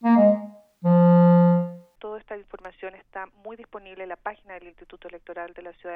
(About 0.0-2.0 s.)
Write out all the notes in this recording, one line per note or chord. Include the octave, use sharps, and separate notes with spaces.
A#3
G#3
F3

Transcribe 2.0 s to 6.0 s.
Toda esta información está muy disponible en la página del Instituto Electoral de la Ciudad